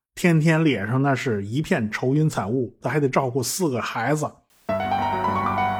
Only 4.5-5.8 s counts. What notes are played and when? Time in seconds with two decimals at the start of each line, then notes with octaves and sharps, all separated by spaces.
4.69 G2 E5
4.80 F#5
4.84 G1
4.91 G5
4.98 G1 A#5
5.13 F#3 A#5
5.24 B5
5.28 G2
5.36 C#6
5.43 G1 D6
5.58 F#5